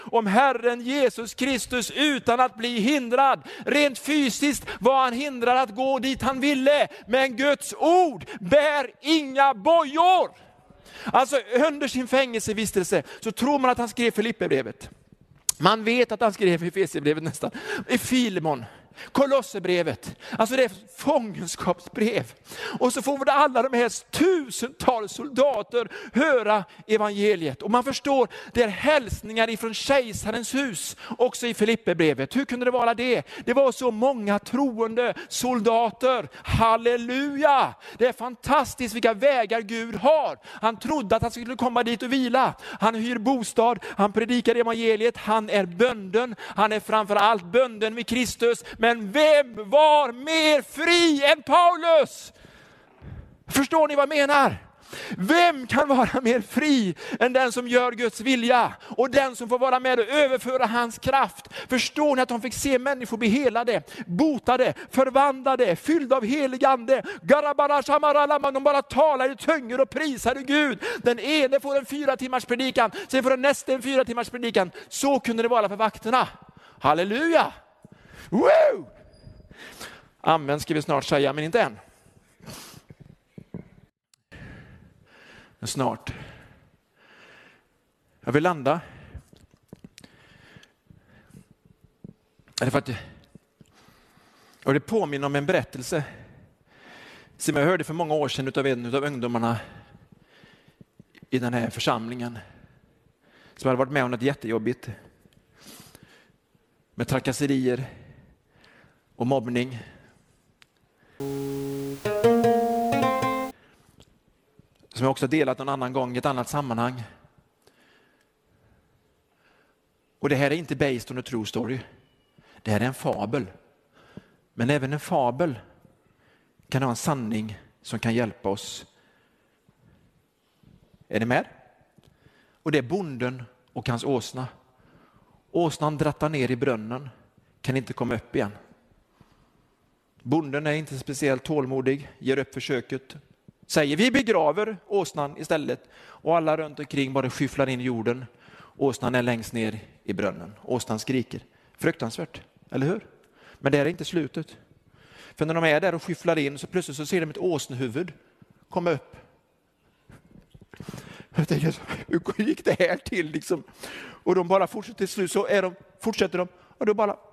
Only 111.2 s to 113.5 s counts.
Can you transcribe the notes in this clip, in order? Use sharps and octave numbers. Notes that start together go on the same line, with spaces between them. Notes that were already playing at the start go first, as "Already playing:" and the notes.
Already playing: C#3
G#3
A#3
A#3
C#4
C4
C4